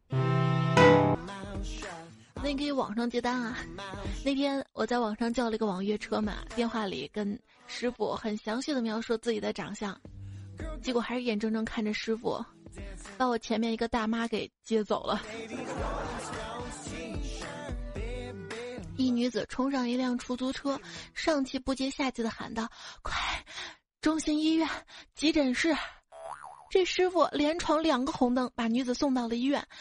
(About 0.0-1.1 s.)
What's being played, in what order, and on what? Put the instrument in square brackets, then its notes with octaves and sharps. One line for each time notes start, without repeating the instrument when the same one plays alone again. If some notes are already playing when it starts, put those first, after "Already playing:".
[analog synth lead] C3 [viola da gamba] E3 C4
[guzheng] G2 G#3 F#5 [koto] B4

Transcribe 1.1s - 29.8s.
那你可以网上接单啊！那天我在网上叫了一个网约车嘛，电话里跟师傅很详细的描述自己的长相，结果还是眼睁睁看着师傅把我前面一个大妈给接走了。一女子冲上一辆出租车，上气不接下气的喊道：“快，中心医院急诊室！”这师傅连闯两个红灯，把女子送到了医院。